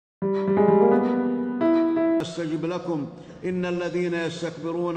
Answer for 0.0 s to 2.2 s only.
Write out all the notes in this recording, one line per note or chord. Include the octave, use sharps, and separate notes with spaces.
G3
G3
G#3
G3
A#3
B3
E4
E4